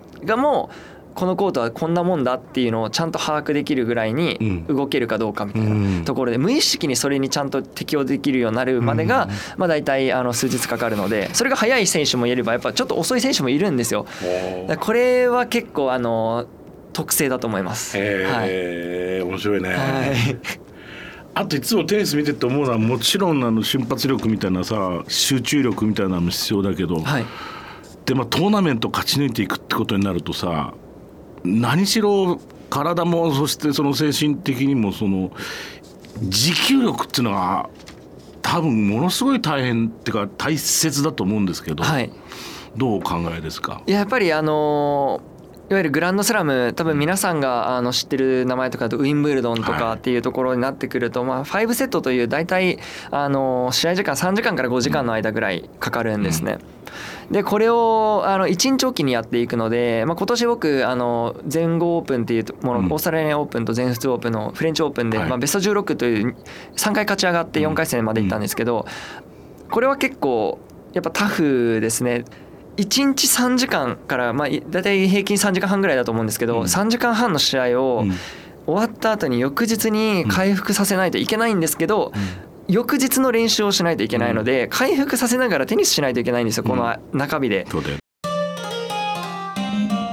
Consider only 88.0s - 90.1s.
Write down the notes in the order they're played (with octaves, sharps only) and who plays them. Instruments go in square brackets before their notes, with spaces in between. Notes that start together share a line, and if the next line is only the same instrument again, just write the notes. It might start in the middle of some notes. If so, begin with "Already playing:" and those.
[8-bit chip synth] F3 [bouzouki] D5
[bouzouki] A#4
G#4
A#4
G#4
F4
G4
[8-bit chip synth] G3 [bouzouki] C4
[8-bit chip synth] G#3
[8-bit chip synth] G3 [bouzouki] A#3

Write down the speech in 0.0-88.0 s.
がもうこのコートはこんなもんだっていうのをちゃんと把握できるぐらいに動けるかどうかみたいなところで無意識にそれにちゃんと適応できるようになるまでがまあ大体あの数日かかるのでそれが速い選手もいればやっぱちょっと遅い選手もいるんですよ。これは結構あの特性だと思います。へえ、はい、面白いね。はいあといつもテニス見てて思うのはもちろんあの瞬発力みたいなさ集中力みたいなのも必要だけど、はい、でまあトーナメント勝ち抜いていくってことになるとさ何しろ体もそしてその精神的にもその持久力っていうのは多分ものすごい大変っていうか大切だと思うんですけど、はい、どうお考えですか？やっぱりあのー いわゆるグランドスラム多分皆さんがあの知ってる名前とかウィンブルドンとかっていうところになってくると、まあ、5セットという大体 あの試合時間3時間から5時間の間ぐらいかかるんですね。でこれをあの1日おきにやっていくので、まあ、今年僕あの全豪オープンっていうもの、オーストラリアオープンと全仏オープンのフレンチオープンで、まあ、ベスト16という 3回勝ち上がって4回戦まで行ったんですけど これは結構やっぱタフですね。1日3時間からまあ大体平均3時間半ぐらいだと思うんですけど、うん、3時間半の試合を 終わった後に翌日に回復させないといけないんですけど、翌日の練習をしないといけないので、回復させながらテニスしないといけないんですよこの中日で。